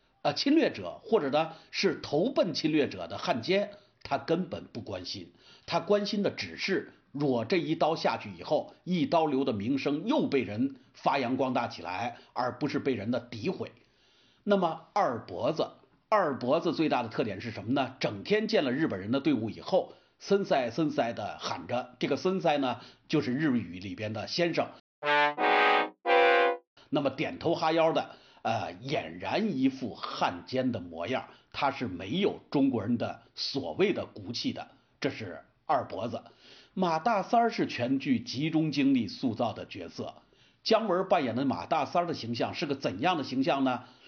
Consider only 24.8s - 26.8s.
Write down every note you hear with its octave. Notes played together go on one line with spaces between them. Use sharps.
D3
F#3 G3 B3 C4 D#4 G#4
C4 C#4 F4 G4 B4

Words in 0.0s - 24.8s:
呃侵略者，或者呢是投奔侵略者的汉奸，他根本不关心。他关心的只是，若这一刀下去以后，一刀流的名声又被人发扬光大起来，而不是被人的诋毁。那么二脖子，二脖子最大的特点是什么呢？整天见了日本人的队伍以后。森塞森塞的喊着，这个森塞呢，就是日语里边的先生。